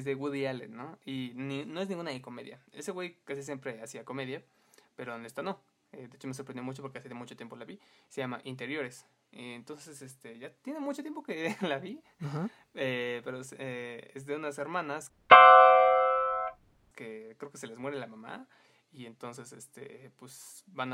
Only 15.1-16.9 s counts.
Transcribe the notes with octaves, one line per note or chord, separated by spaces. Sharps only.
C5 E5 F#5 C6 D6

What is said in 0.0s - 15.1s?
de Woody Allen, ¿no? Y ni- no es ninguna de comedia. Ese güey casi siempre hacía comedia, pero en esta no. Eh, de hecho me sorprendió mucho porque hace mucho tiempo la vi. Se llama Interiores. Eh, entonces, este, ya tiene mucho tiempo que la vi, eh, pero eh, es de unas hermanas